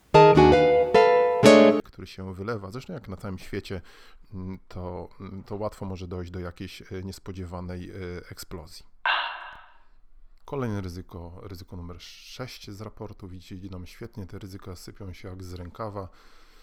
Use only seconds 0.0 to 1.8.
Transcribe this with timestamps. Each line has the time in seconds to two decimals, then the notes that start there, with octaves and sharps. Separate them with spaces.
0.14 D#3 G#4 A#4 D#5 A5
0.35 D#2 D4 F#4 G#5
0.52 B4 F5
0.94 A4 B4 F5
1.43 G#3 A3 D4 F#4 C#5 D#5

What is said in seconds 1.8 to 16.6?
który się wylewa, zresztą jak na całym świecie, to, to łatwo może dojść do jakiejś niespodziewanej eksplozji. Kolejne ryzyko, ryzyko numer 6 z raportu. Widzicie, idzie nam świetnie, te ryzyka sypią się jak z rękawa.